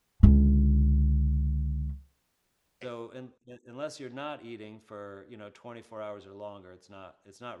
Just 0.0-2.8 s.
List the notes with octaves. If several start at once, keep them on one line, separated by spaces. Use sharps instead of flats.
C#2 D3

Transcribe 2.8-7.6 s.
So in, unless you're not eating for you know 24 hours or longer, it's not it's not